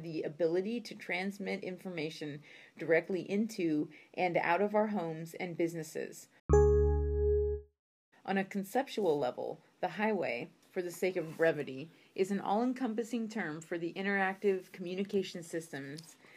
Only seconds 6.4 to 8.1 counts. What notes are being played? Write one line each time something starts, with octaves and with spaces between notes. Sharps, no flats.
D2 G#4